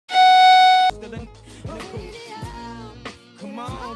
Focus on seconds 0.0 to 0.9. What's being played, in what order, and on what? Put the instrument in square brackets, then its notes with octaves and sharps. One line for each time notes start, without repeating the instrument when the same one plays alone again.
[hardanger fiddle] F#5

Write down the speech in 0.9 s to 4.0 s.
still in. Come on,